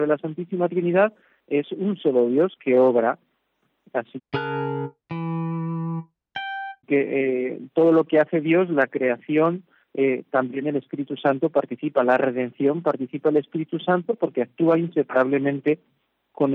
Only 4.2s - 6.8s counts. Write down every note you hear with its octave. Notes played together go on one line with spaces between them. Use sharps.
C#3 G#4 A#4 A5 F#6
E3
G5